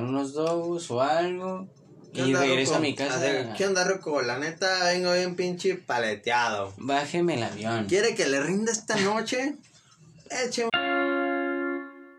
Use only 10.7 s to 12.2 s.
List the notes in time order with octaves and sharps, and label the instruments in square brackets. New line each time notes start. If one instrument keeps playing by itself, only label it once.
[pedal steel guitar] C#4 F4 F5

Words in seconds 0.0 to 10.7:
unos dogs o algo, ¿Qué y regreso a mi casa. ¿Qué onda, Ruco? La neta, vengo bien pinche paleteado. Bájeme el avión. ¿Quiere que le rinda esta noche? Écheme